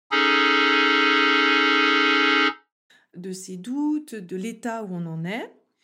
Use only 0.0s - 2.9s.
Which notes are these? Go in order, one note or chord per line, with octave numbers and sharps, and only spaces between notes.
C#4 D#4 G#4 A4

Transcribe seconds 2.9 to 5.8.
de ses doutes, de l'état où on en est.